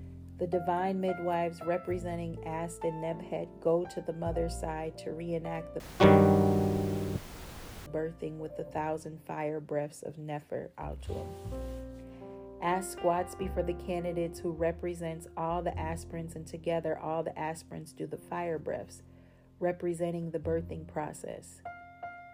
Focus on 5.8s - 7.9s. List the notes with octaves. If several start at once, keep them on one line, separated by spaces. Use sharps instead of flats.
G2 D#3 F#3 G3 F#4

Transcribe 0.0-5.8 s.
The divine midwives representing Ast and Nebhet go to the mother's side to reenact the